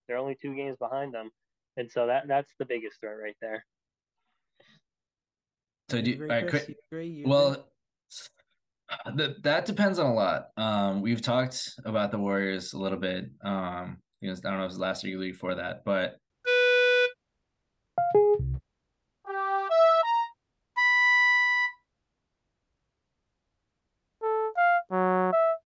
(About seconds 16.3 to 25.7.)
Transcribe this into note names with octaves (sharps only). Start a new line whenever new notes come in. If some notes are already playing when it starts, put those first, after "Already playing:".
B4
F5
G#4
C2
G4
E5
A#5
B5
A4
F5
F#3
E5